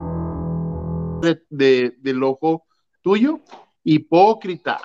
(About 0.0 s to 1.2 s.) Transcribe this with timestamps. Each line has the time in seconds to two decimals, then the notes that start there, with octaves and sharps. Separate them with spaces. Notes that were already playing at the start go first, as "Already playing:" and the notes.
Already playing: E1 E3
0.31 E1
0.71 E1